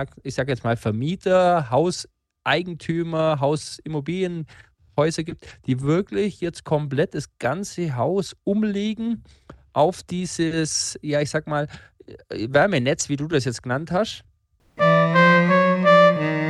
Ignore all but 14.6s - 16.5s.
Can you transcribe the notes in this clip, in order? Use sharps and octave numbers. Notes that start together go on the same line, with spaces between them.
E3 D5
F3 C5
F#3 C#5
F3 D5
D#3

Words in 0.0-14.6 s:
ich sage jetzt mal Vermieter, Hauseigentümer, Hausimmobilienhäuser gibt, die wirklich jetzt komplett das ganze Haus umlegen auf dieses, ja, ich sag mal, Wärmenetz, wie du das jetzt genannt hast,